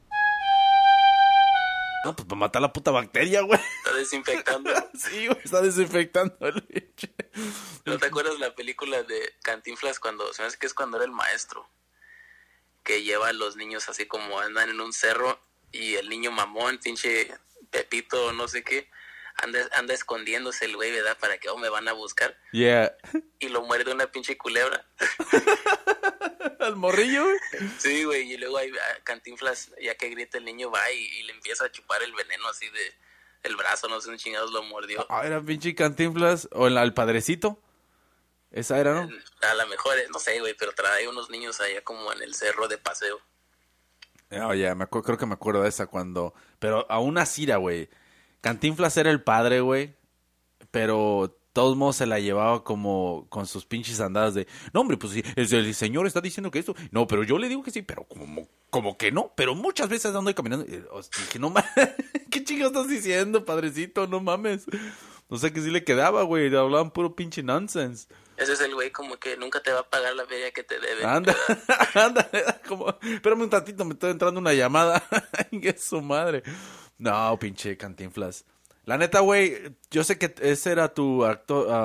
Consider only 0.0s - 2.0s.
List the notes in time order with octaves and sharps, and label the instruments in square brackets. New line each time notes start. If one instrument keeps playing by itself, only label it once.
[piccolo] G#5
G5
F#5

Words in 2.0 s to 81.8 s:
no, pues para matar la puta bacteria, güey. Está desinfectando. Sí, güey, está desinfectando el pinche. ¿No te acuerdas la película de Cantinflas cuando, se me hace que es cuando era el maestro? Que lleva a los niños así como andan en un cerro y el niño mamón, pinche Pepito, no sé qué, anda, anda escondiéndose el güey, ¿verdad? Para que, oh, me van a buscar. Yeah. Y lo muerde una pinche culebra. Al morrillo, güey. Sí, güey, y luego ahí ah, Cantinflas, ya que grita el niño, va y, y le empieza a chupar el veneno así de el brazo, no sé, un chingados lo mordió. Ah, era pinche cantinflas. O el, padrecito. Esa era, ¿no? A lo mejor, eh, no sé, güey, pero trae unos niños allá como en el cerro de paseo. Oh, ya, creo que me acuerdo de esa cuando. Pero aún así, güey. Cantinflas era el padre, güey. Pero todos modos se la llevaba como con sus pinches andadas de. No, hombre, pues sí, el, el señor está diciendo que esto. No, pero yo le digo que sí, pero como, como que no. Pero muchas veces ando ahí caminando. dije, no mames. ¿Qué chingo estás diciendo, padrecito? No mames. No sé que sí le quedaba, güey. Hablaban puro pinche nonsense. Ese es el güey como que nunca te va a pagar la feria que te debe. Anda, anda, como, espérame un ratito, me está entrando una llamada. que es su madre. No, pinche cantinflas. La neta, güey, yo sé que ese era tu actor,